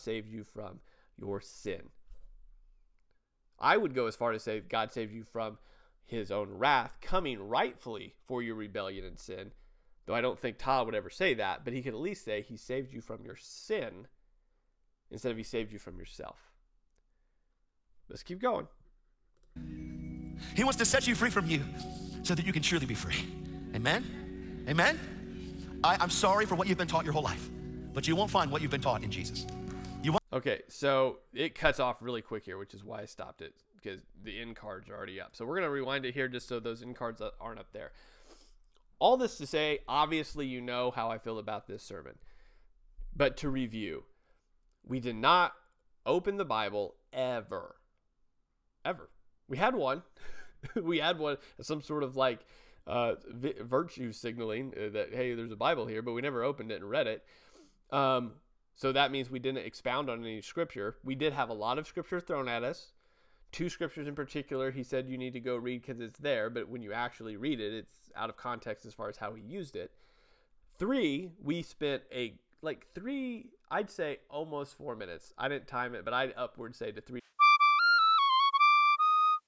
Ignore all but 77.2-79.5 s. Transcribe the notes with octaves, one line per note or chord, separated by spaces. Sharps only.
D6
D6
F6
E6
C#6
C6
C#6
C#6
D6
D#6